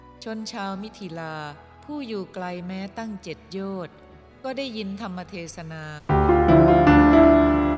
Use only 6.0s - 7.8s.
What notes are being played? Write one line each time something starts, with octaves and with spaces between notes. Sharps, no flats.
D2 G4
F4
D3 F3 E4
F4
D2 D4
E4